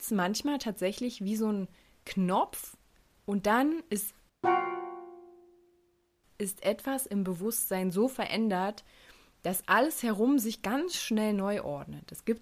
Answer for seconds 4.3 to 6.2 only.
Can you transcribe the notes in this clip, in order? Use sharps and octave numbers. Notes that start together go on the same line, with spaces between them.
F4 F#4 F#5 G5 A#5